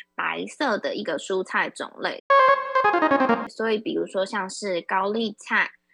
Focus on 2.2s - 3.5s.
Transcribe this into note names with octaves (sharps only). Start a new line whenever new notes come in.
C#5
C5
C#5
C5
G#4
F4
D#4
C#4
C4
A#3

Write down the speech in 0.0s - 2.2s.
白色的一个蔬菜种类。